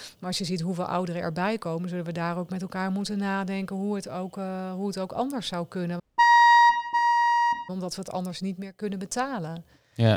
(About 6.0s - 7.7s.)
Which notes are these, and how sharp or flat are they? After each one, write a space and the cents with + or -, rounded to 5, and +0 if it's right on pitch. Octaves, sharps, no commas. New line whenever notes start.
A#5 +30
A#5 +30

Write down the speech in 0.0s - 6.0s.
Maar als je ziet hoeveel ouderen erbij komen, zullen we daar ook met elkaar moeten nadenken hoe het ook, eh, hoe het ook anders zou kunnen.